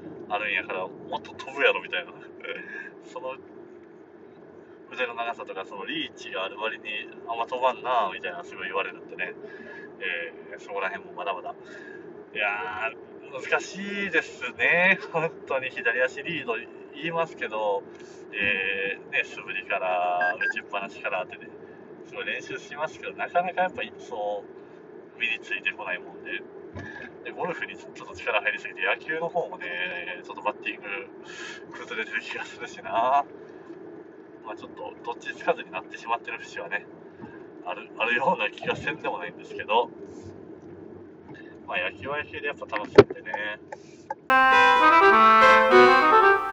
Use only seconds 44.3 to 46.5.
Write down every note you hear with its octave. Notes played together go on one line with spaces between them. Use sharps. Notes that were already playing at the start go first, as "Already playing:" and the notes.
Already playing: C4
B4
D#4
E4
G4
A3
C5
B3 F#4
C4
D#4
A4
G4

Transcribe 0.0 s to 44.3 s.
あるんやから、もっと飛ぶやろみたいな。その腕の長さとかそのリーチがある割にあんま飛ばんなみたいなすごい言われるんでね。えー、そこら辺もまだまだ。いや、難しいですね。本当に左足リード言いますけど、えー、ね、素振りから打ちっぱなしからってね、すごい練習しますけど、なかなかやっぱりそう身についてこないもんで、でゴルフにちょっと力入りすぎて、野球の方もね、ちょっとバッティング崩れてる気がするしな。まあちょっとどっちつかずになってしまってる節はね、あるあるような気がせんでもないんですけど、まあ、野球は野球でやっぱ楽しんでね、